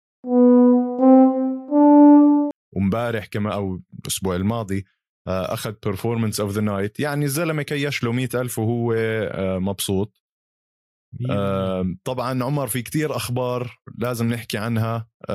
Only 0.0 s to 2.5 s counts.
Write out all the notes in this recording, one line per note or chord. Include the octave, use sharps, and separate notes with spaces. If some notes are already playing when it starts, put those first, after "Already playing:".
B3
C4
D4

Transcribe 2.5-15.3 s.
ومبارح كمان أو الأسبوع الماضي أخذ performance of the night يعني الزلمة كيش له مئة ألف وهو مبسوط. طبعا عمر في كتير أخبار لازم نحكي عنها